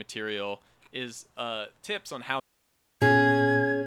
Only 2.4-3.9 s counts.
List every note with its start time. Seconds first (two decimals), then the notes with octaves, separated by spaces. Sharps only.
3.02 A#2 B3 C#4 G#4 G#6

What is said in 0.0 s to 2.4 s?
material is uh, tips on how